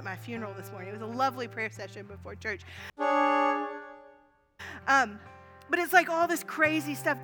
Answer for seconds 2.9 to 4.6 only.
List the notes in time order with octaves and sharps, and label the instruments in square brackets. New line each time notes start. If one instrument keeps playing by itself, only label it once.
[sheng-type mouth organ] D4 G#4 C#5